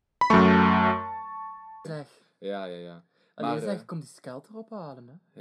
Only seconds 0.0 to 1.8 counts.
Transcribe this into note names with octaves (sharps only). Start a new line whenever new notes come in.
B5
F#2 F#3 A3 A5 C#6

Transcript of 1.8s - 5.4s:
zeg. Ja, ja, ja. Allee Maar, zeg, eh, kom die skelter ophalen, hè.